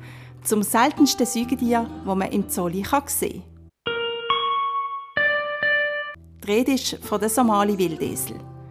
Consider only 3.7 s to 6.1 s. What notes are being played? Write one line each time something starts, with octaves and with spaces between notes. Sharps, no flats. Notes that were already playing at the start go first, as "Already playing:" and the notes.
A#4
C#6
D5
D5